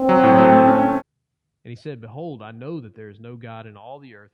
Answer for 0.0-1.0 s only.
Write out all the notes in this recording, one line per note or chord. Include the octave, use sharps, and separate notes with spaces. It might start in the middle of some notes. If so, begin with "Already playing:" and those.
Already playing: C4
F#3
A2
A3
A3
C#4
C#4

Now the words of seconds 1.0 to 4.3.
And he said, Behold, I know that there is no God in all the earth